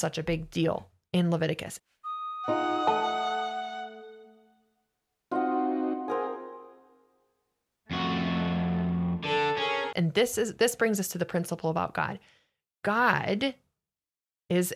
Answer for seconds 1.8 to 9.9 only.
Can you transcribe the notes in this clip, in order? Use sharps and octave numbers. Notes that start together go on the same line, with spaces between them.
D#6
D#4 F4 G#4 F#5
A3 A5
C4 D#4 F4 F#4 D#5 F#5
C4 G#4 A#4 D#6
F2 A3 F#4
D3 A4
C#4 G#4 A#4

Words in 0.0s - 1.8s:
such a big deal in Leviticus.